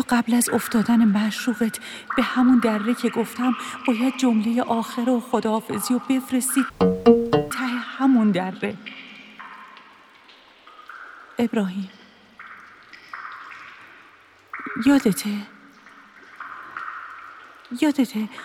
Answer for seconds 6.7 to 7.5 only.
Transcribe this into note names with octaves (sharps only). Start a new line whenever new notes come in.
F#2
A#3
D3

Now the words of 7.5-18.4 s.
ته همون دره. ابراهیم. یادته؟ یادته